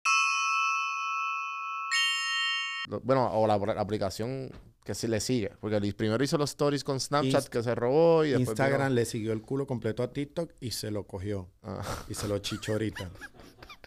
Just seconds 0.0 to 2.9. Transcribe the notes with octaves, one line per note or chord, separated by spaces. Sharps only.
C#6 E6 D#7 E7
A#6 C#7 F7 G7